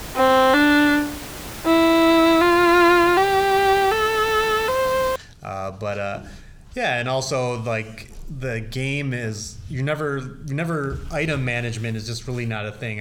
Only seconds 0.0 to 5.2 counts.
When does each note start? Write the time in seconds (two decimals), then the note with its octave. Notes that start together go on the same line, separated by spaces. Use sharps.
0.16 C4
0.53 D4
1.66 E4
2.41 F4
3.17 G4
3.91 A4
4.68 C5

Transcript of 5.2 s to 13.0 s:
Uh, but uh, yeah, and also like the game is you never you never item management is just really not a thing.